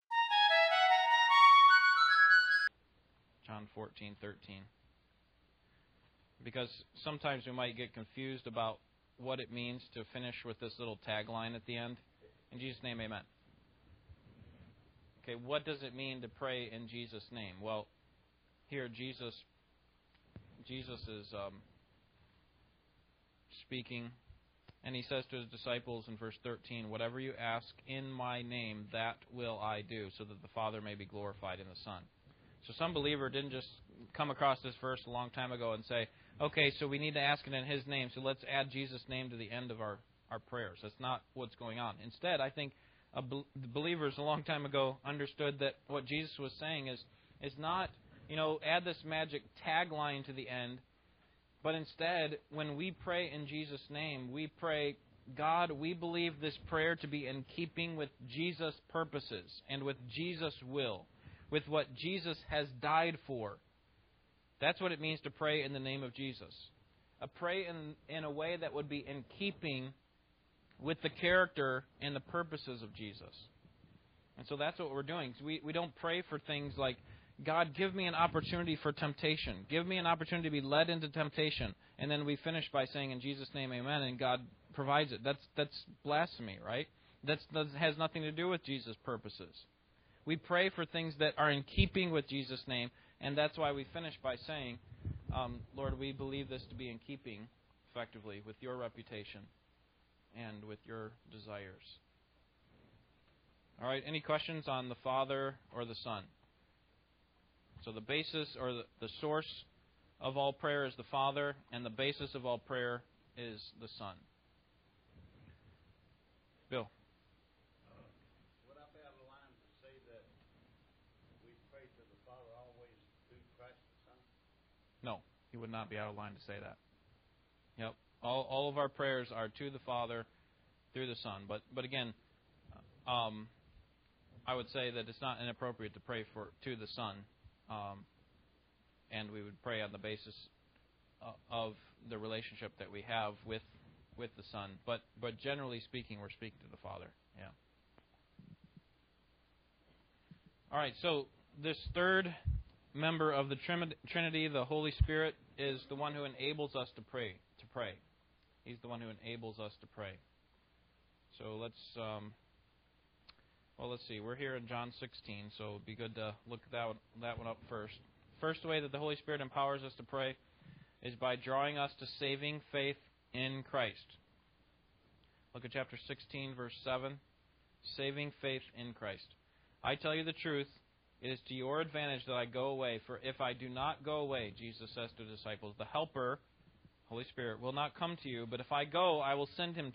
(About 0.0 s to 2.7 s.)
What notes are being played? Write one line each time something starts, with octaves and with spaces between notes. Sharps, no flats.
A#5
G#5
E5
F#5
A#5
A#5
C#6
F#6
F#6
E6
G#6
F#6
G#6